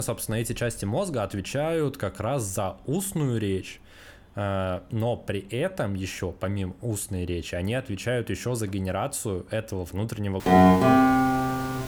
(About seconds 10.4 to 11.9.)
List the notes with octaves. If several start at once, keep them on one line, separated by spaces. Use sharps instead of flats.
F#2
C3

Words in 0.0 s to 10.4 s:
Собственно, эти части мозга отвечают как раз за устную речь. Э, но при этом еще, помимо устной речи, они отвечают еще за генерацию этого внутреннего